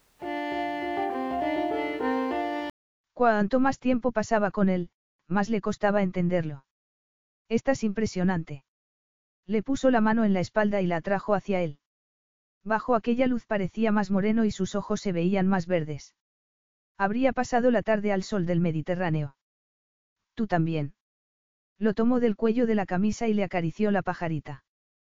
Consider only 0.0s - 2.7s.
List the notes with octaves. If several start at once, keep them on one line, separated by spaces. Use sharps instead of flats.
D4 F4 F5
F4 F5
F4 F5
G4 G5
C4
F5
D4 D#4 D#5
F4 F5
D4 A4
C4 A#4
D4 F4 F5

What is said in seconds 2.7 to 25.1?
Cuanto más tiempo pasaba con él, más le costaba entenderlo. Estás impresionante. Le puso la mano en la espalda y la atrajo hacia él. Bajo aquella luz parecía más moreno y sus ojos se veían más verdes. Habría pasado la tarde al sol del Mediterráneo. Tú también. Lo tomó del cuello de la camisa y le acarició la pajarita.